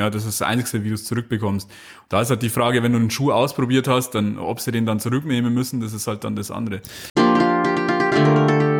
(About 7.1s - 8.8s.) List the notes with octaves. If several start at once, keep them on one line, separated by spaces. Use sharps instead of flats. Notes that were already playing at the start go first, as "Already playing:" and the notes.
F3 A#3 D4 F4 G4
F4 G4
G4
G4
F4
G4
D3 A3 D4 F4 G4
A#4
A#4
A4
G4